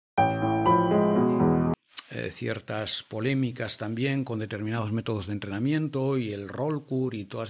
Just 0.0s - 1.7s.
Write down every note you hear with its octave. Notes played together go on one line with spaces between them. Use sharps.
A1 G5
A2
F3 B5
G#3
B2
E2